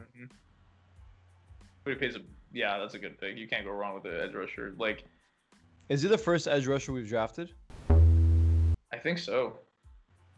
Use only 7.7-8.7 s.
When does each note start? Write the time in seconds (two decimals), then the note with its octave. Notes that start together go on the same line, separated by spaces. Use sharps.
7.90 E2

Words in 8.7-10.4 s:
I think so.